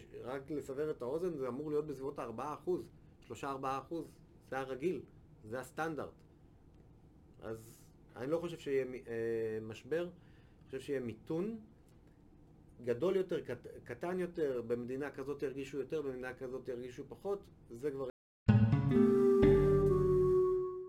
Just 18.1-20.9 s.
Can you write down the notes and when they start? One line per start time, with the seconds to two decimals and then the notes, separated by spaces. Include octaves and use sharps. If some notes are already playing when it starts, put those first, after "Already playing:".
18.48 A2 G#3
18.72 C#3
18.91 A3 B3 G4
19.42 F#1 D3 D4
19.88 F#4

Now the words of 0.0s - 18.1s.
רק לסבר את האוזן, זה אמור להיות בסביבות ה-4 אחוז. 3-4 אחוז. זה הרגיל. זה הסטנדרט. אז אני לא חושב שיהיה אה, משבר, אני חושב שיהיה מיתון. גדול יותר, קט, קטן יותר, במדינה כזאת ירגישו יותר, במדינה כזאת ירגישו פחות, זה כבר